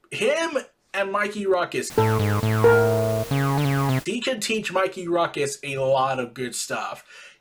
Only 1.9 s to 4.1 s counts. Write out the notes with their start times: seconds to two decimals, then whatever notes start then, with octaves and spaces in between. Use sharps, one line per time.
1.98 A2 A4
2.19 G#2
2.43 A2
2.64 A#4
3.31 C#3
3.58 D3
3.65 C#3
3.89 C3